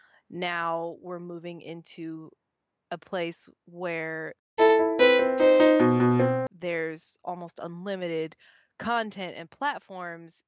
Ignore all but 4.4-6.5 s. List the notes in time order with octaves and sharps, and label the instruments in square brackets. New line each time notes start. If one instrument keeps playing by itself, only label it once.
[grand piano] E4 [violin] A4
[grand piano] E4
[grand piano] C4 [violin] B4
[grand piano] C4
[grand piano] D#4 [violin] C5
[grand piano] D#4
B2
B2
C4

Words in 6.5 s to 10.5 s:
there's almost unlimited content and platforms